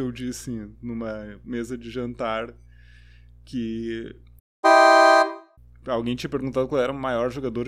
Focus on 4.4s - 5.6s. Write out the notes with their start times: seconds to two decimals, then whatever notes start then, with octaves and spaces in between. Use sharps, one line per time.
4.64 E4 G4 D#5 G5 C6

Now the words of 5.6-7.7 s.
alguém tinha perguntado qual era o maior jogador